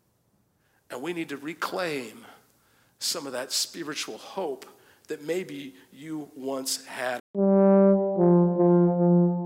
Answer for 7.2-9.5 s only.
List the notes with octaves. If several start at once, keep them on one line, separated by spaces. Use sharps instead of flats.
G3
F3
F3
F3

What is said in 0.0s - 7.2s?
And we need to reclaim some of that spiritual hope that maybe you once had.